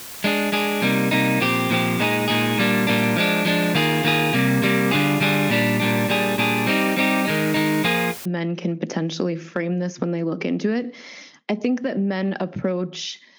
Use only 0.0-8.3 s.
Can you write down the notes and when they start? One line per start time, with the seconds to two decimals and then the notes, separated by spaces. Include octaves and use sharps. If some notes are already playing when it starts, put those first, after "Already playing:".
0.24 G#3 D4 G#4
0.52 G#3 D4 G#4
0.82 C3 G3 A#3 D#4
1.11 C3 G3 A#3 D#4
1.41 A#2 F3 C4 G4
1.70 A#2 F3 C4 G4
2.00 A#2 G#3 D#4 G#4
2.28 A#2 G#3 D#4 G#4
2.58 A#2 G3 A#3 D4
2.87 A#2 G3 A#3 D4
3.16 F3 G#3 D4
3.45 F3 G#3 D4
3.75 D#3 A#3 F4 G#4
4.04 D#3 A#3 F4 G#4
4.33 C3 G3 A#3
4.62 C3 G3 A#3
4.91 D3 G3 D4 F4 G#4
5.20 D3 G3 D4 F4 G#4
5.50 A#2 G3 D4
5.80 A#2 G3 D4
6.09 A#2 G3 D4 G#4
6.38 A#2 G3 D4 G#4
6.66 G3 C4 D#4 G4
6.97 G3 C4 D#4 G4
7.25 D#3 G#3 D#4
7.54 D#3 G#3 D#4
7.84 F3 A#3 F4 G#4